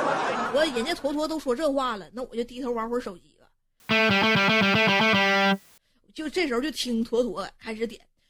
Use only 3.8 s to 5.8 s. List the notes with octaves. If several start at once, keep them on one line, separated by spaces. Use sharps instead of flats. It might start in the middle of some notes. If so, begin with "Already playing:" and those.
A3
G3
A3
G3
A3
G3
A3
G3
A3
G3